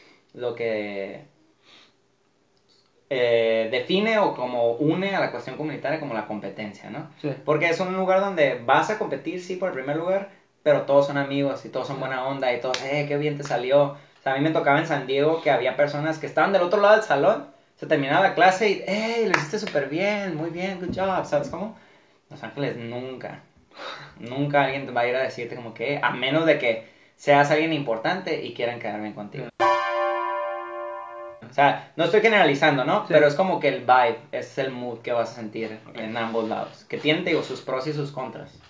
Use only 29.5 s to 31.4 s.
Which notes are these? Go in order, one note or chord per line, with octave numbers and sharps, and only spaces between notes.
F4 D5 G5 B5 C#6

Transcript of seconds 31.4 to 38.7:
O sea, no estoy generalizando, ¿no? Pero es como que el vibe, es el mood que vas a sentir en ambos lados. Que tiene, digo, sus pros y sus contras.